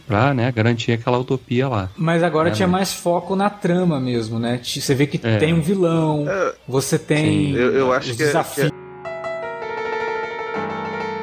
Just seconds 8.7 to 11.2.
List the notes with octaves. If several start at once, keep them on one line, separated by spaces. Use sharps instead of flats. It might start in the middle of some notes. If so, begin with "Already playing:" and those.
Already playing: E2 C#3 F#3
E5
E5
A#4
A4
A#4
A4
A#4
A4
A#4
A4
A#4
A4
A#4
A4
A#4
G2 E3 A3 A4
A#4
A4
A#4
A4
A#4
A4